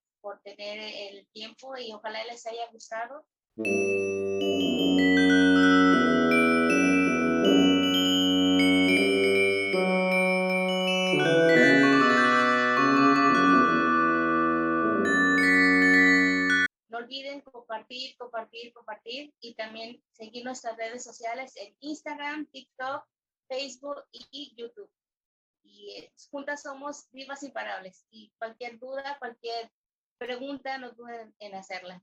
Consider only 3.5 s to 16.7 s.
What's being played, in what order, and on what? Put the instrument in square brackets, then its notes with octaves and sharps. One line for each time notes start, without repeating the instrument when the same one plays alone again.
[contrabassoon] A2
[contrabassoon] G2 [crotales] E7
[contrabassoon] G2 [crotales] F#7
[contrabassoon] F#2
[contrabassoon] E2 [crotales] G7
[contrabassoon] F#2 [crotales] G7
[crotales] B6
G6
F#6
G6
E6
F#6
E6
[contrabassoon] E2 [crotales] F#6
[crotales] D7
[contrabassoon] F#2 [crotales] E7
[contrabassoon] E2
G2
[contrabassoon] F#2 [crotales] F#7
[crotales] F#7
G7
F#7
C#7
[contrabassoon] F#2 [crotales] D7
[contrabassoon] G2 [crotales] C#7
[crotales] C#7
D7
[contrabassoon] F#3 [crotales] C#7
[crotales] D7
D7
F#7
F#7
E7
D7
[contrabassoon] D3
[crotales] F#6
[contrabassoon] E3 [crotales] G6
[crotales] B6
[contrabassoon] B2 [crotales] A6
[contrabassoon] C#3 [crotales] G6
[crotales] C#6
D6
[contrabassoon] B2 [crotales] E6
[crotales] A6
G6
F#6
E6
D6
[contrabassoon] C#3 [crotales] C#6
[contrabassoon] C#3 [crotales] D6
[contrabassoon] C#3 [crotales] D6
[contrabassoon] E2
[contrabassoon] F#2 [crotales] F#6
[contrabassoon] E2
E2
A2
G2
[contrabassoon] F#2 [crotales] A6
[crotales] C#7
B6
A6
B6
A6
F#6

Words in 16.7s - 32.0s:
No olviden compartir, compartir, compartir y también seguir nuestras redes sociales en Instagram, TikTok, Facebook y YouTube. Y eh, juntas somos vivas imparables y cualquier duda, cualquier pregunta, no duden en hacerla.